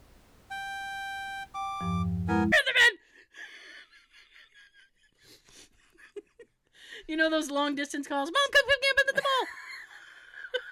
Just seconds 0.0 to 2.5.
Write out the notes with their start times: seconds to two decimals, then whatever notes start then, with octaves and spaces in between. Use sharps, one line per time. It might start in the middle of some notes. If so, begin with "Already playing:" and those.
0.51 G5
1.54 G5 D6
1.81 E2 G2 F3
2.28 G#3 B3 E4 A#4 G#5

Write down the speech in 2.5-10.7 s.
out of the bed. you know those long distance calls. Mom, come pick me up at the mall.